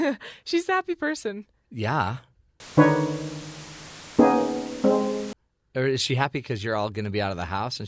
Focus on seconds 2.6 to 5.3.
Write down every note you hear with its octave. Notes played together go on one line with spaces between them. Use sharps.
D3 D#3 D4 D#4 B4 C#5
A#3 B3 C#4 D#4 G#4
G#3 C4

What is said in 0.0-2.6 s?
she's a happy person. Yeah.